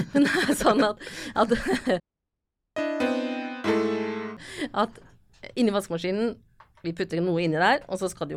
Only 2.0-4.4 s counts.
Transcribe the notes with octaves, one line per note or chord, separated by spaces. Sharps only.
D4 E4 D#5
B3 C4
G#2 G#3 A3 E4 A4